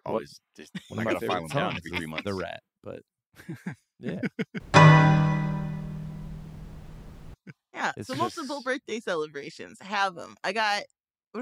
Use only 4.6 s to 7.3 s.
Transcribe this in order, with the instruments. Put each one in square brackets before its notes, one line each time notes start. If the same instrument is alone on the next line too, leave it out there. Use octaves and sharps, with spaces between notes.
[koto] D#3 G3 B4